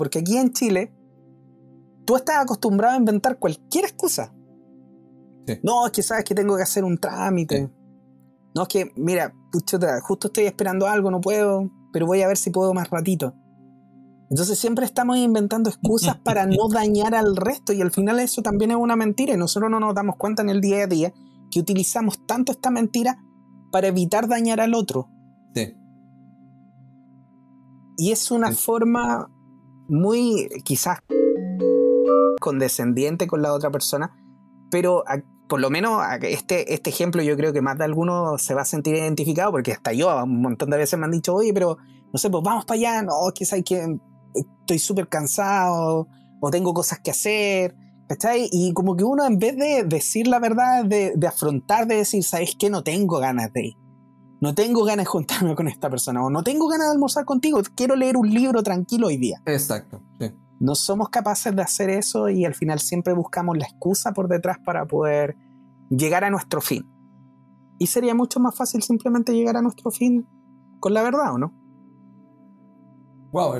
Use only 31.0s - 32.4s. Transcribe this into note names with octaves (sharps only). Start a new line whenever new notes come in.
C#4 D#4 A4 A#4 C5
F#3
C#4 A4 B4
C#4 B4 D5 D6 E6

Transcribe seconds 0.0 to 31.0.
porque aquí en Chile, tú estás acostumbrado a inventar cualquier excusa. No, es que sabes que tengo que hacer un trámite. No, es que, mira, justo estoy esperando algo, no puedo, pero voy a ver si puedo más ratito. Entonces siempre estamos inventando excusas para no dañar al resto y al final eso también es una mentira y nosotros no nos damos cuenta en el día a día que utilizamos tanto esta mentira para evitar dañar al otro. Sí. Y es una forma muy quizás